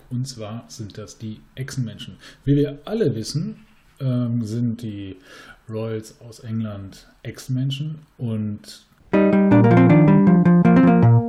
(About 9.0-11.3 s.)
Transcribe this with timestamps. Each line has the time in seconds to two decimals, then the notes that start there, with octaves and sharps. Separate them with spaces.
9.13 G3 D#4
9.33 G3
9.51 A#2 D4
9.64 A#3
9.71 F3
9.77 C4
9.89 D#3 D4
10.08 G3
10.27 F3
10.45 F3
10.65 F3 A#3
10.76 C4
10.83 F3 A#3
11.02 A#2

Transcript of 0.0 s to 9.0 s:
Und zwar sind das die Echsenmenschen. Wie wir alle wissen, ähm, sind die Royals aus England Echsenmenschen und